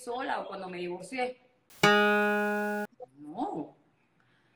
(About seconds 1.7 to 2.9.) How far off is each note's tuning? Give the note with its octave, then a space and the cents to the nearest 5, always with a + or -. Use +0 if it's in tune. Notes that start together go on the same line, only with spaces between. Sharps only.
G#3 +0